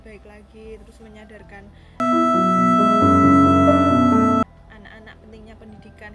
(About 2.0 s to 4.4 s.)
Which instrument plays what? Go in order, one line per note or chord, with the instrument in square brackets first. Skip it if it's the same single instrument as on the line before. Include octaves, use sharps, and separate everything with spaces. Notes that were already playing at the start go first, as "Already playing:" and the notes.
Already playing: [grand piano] B2 B3 [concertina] E5
[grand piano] E4
F#3
B2
G#3
F#2
C#3
F#2
D4
B2
A3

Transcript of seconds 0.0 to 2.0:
baik lagi terus menyadarkan